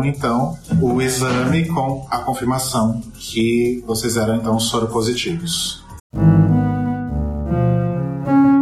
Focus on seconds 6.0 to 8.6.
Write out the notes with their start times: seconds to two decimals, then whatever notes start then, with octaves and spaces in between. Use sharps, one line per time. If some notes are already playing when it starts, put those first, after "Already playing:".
6.15 G#1 E3
6.52 B3
7.09 D2
7.48 B2 F3
7.93 C#3
8.26 C#4